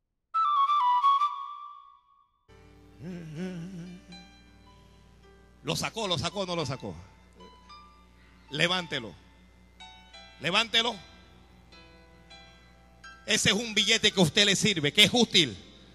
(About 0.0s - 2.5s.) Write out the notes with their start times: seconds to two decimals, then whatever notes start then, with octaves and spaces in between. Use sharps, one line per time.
0.34 E6
0.45 D6
0.56 C#6
0.68 D6
0.80 B5
1.03 C#6
1.20 D6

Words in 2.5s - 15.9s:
Lo sacó, lo sacó, no lo sacó. Levántelo. Levántelo. ese es un billete que a usted le sirve, que es útil,